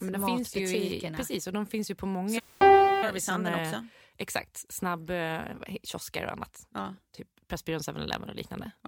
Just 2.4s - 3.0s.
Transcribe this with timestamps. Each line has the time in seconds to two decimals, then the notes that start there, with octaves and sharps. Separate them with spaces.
2.61 G4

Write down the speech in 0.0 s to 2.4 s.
Men de finns ju i, precis, och de finns ju på många...